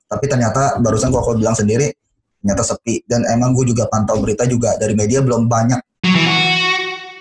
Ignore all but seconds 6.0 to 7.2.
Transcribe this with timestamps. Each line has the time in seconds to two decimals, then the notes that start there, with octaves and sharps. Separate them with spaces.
6.04 F#3
6.15 E3
6.26 F#4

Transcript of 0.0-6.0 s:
Tapi ternyata barusan kok bilang sendiri, ternyata sepi. Dan emang gue juga pantau berita juga dari media belum banyak